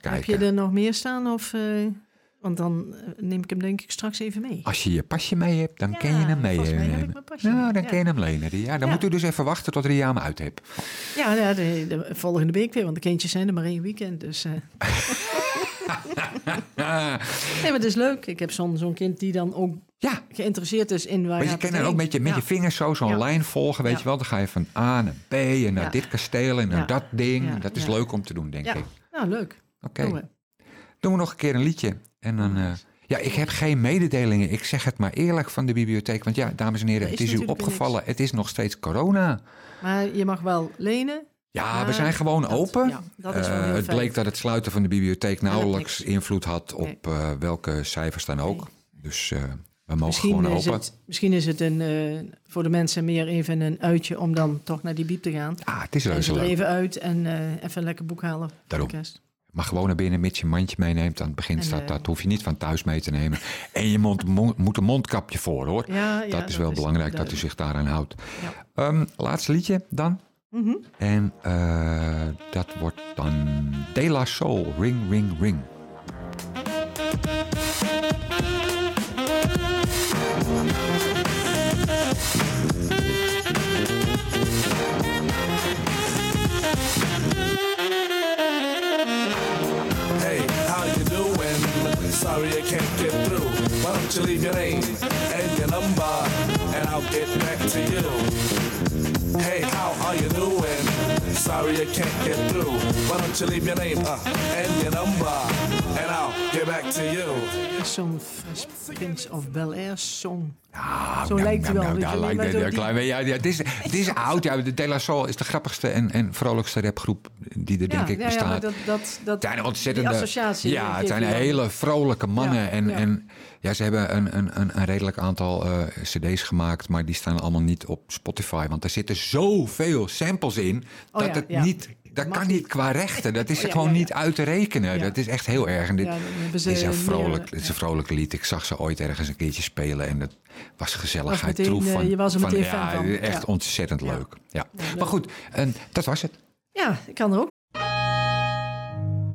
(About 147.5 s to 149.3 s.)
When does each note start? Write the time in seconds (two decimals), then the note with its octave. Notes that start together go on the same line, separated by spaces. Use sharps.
147.75 B1 D#5 G#5
148.86 G#2 D#3